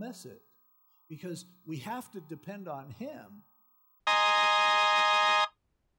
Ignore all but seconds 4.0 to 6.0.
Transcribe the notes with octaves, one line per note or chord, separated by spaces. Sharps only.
D#5 G#5 A#5 C6 D#6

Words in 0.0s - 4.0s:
miss it because we have to depend on Him,